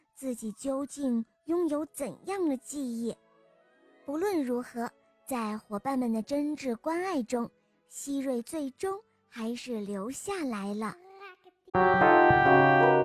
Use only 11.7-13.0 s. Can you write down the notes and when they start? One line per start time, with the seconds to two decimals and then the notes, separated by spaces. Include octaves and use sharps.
11.75 F#3 G4
12.01 D#4 F4 A4 F#5
12.45 C#3 D#4 F#4 F5
12.80 A#4 B4